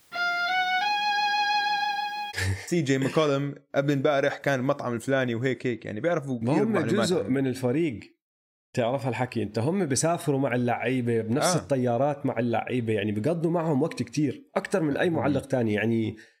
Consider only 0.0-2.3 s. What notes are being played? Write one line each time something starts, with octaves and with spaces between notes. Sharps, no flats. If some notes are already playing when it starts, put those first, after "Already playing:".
F5
F#5
G#5